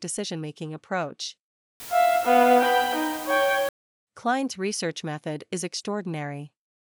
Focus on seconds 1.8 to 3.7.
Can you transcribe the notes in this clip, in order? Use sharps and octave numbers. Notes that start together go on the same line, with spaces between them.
E5 F5
B3 F5
G5 B5
D#4
C#5 G5